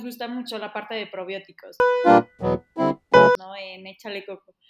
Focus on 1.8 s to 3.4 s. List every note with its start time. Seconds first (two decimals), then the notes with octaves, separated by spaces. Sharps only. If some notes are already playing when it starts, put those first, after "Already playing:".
Already playing: B4
2.05 A#2 G3 A#3 D4 F4
2.41 E2 B2 F#3 B3
2.77 D3 G3 C4 E4
3.13 C#3 F#3 A3 C#4 B4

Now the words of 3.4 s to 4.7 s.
¿no? En Échale Coco.